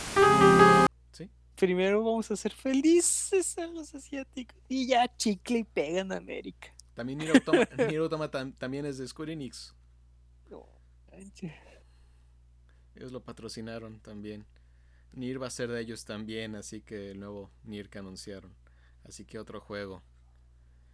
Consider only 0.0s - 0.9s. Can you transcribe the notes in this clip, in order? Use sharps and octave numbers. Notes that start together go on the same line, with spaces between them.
G4
C#3 F3 G#3 C4 G#4
G4
G#4